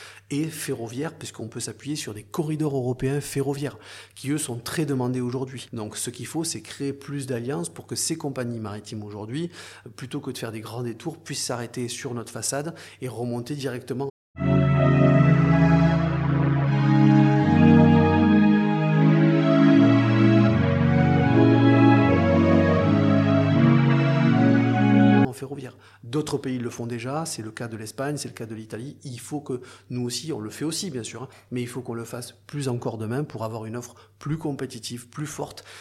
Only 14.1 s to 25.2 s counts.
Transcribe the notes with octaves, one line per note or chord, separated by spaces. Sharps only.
E2 C#3 F#3 E5
D#5
D#2 C#3 E3 E5
G#5
D#2 C#3 E3
C#3 G#3 D#4 G#5
G#5
F#2 D#3 A#3 D#4
D#3 G#3 D#4 G#5
D#3 G#3 C#4 E4
E5
A#2 G#3 C#4 E4
F#2 C#3 E3 A#3 C#4
F#5
A#2 G#3 C#4 E4 G#5
E5
F#2 E3 A#3 C#4 E4 C#5
D#5
G#2 D#3 G#3 C#4 E5
C#3 E3 A#3 E4
E5
A#2 G#3 C#4 F#5
G#5